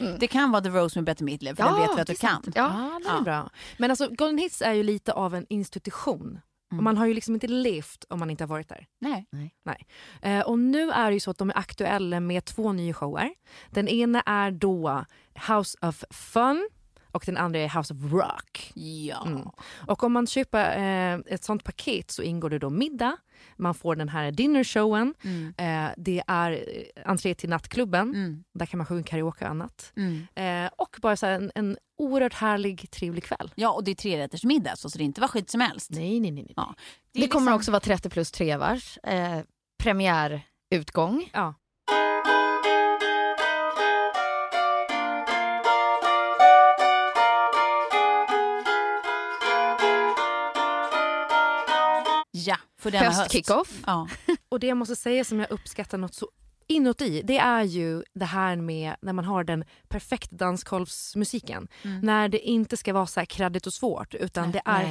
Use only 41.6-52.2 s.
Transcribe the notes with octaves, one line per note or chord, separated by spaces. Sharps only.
D#4 G#4 B4
D#4 G#4 B4
D#4 G#4 D#5
D#4 G#4 D#5
D#4 G#4 B4 D#5
D#4 G#4 B4 D#5
F#4 D5 F5
F#4 D5 F5
A#3 D4 F4
A#3 D4 F4
F4 A#4 D5 F5
F4 A#4 D5 F5
F#4 D5 F#5
F#4 D5 F#5
F4 A#4 D5
F4 A#4 D5
B3 D4 G#4
B3 D4 G#4
F4 G#4 B4
F4 G#4 B4
A#3 F4 G#4 B4
A#3 F4 G#4 B4
D4 F4 A#4
D4 F4 A#4
D4 F4 A#4 D#5
D4 F4 A#4 D#5
B3 D#4 A#4 D#5
D#4 A#4 D#5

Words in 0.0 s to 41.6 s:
Det kan vara The Rose med Bette Midler, för det vet vi att det du kan. sant. Ja. Ja, det är bra. Men alltså Golden Hits är ju lite av en institution. Och man har ju liksom inte levt om man inte har varit där. Nej. Nej. Eh, och nu är det ju så att de är aktuella med två nya shower. Den ena är då House of Fun och den andra är House of Rock. Ja. Mm. Och om man köper eh, ett sånt paket så ingår det då middag, man får den här dinnershowen, Mm. eh, det är eh, entré till nattklubben, Mm. där kan man sjunga karaoke och annat. Mm. Eh, och bara så här en, en oerhört härlig, trevlig kväll. Ja, och det är trerättersmiddag så, så det inte var skit som helst. Nej, nej, nej. nej. Ja. Det, är kommer liksom- också vara 30 plus trevars, eh, premiärutgång, Ja.